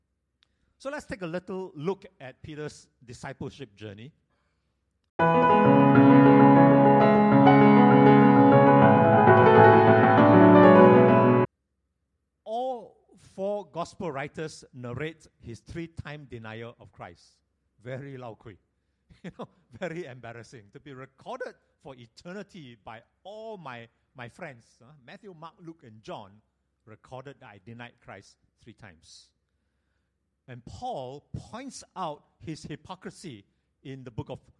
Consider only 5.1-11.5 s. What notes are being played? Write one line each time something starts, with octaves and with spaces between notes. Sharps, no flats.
E3 B4
B3
B4
G#3
C#3
B3
C#3
B3
G#3
C#3
E3 C#5
G#3
G#3
G#3 E5
G#3
C#3
G#3 F#5
G#3
B3
C#3
G#3
B3
C#3
C#3 C#5
G#3 B4
A2 B4
A2
E4
A2 G#4
A2 F#4
B4
A2 A4
A2 G#4
F#4
A2 E4
A2
A2
A2 D4
F#3
E4
F#3
D5
G#3 C#5
B2 B4
C#5
B3 E5
B3 E5
B2